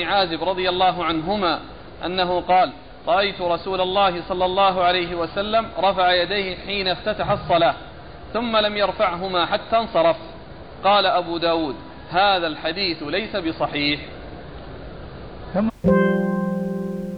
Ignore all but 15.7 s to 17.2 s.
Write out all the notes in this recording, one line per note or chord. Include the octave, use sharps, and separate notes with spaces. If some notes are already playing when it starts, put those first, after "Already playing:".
F3 G3 C5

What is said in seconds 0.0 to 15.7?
عازب رضي الله عنهما أنه قال رأيت رسول الله صلى الله عليه وسلم رفع يديه حين افتتح الصلاة ثم لم يرفعهما حتى انصرف. قال أبو داود هذا الحديث ليس بصحيح. ثم